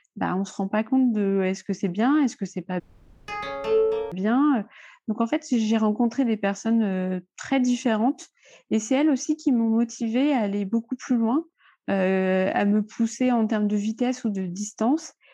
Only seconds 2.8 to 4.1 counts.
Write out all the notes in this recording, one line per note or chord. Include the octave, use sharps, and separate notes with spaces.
G#4
C#4
A3
A#3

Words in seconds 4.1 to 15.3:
bien. Donc en fait, j'ai rencontré des personnes très différentes et c'est elles aussi qui m'ont motivé à aller beaucoup plus loin euh, à me pousser en termes de vitesse ou de distance